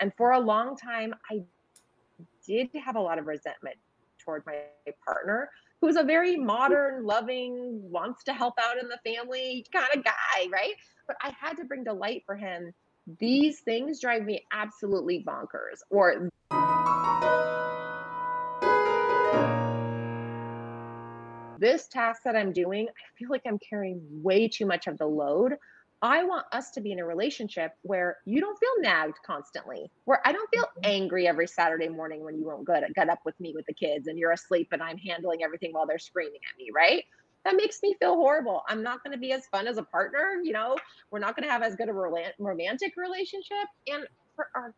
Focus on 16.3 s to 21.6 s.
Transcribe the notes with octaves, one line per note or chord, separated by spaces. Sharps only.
E3 B3 D#4 B5 D#6
B5 D#6
C#6 E6
A#5 C#6
B4 D#5
G#4 B4
A#4
G#4 B4
D#5
A#2 A#3 D#4 A#4 C#5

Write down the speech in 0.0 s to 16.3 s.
And for a long time, I did have a lot of resentment toward my partner who's a very modern, loving, wants to help out in the family kind of guy, right? But I had to bring to light for him these things drive me absolutely bonkers. Or